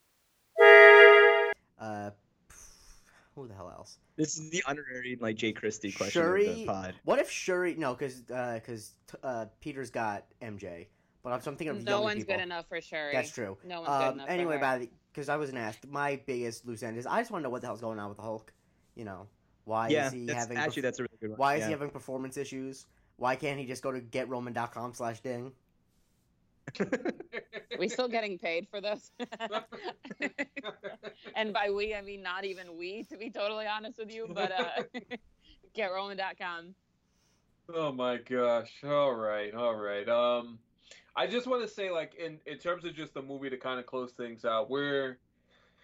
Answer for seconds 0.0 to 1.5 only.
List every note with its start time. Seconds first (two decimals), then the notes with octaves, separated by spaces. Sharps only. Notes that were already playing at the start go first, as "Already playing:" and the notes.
0.58 G#4 A#4 E5